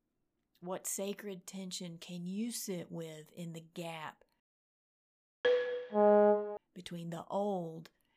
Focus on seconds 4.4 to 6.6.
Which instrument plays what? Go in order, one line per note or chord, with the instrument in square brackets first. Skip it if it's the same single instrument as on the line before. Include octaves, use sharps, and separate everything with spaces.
[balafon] B4
[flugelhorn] G#3